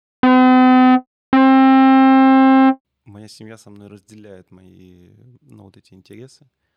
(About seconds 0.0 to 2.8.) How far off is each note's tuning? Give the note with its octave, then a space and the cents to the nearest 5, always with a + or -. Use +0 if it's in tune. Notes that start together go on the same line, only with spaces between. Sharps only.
C4 -45
C4 +25